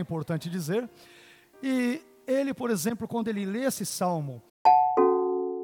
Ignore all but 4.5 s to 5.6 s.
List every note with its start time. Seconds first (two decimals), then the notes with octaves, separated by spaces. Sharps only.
4.65 F#5 A5
4.97 C#4 F#4 A4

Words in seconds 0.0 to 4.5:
é importante dizer. E ele, por exemplo, quando ele lê esse Salmo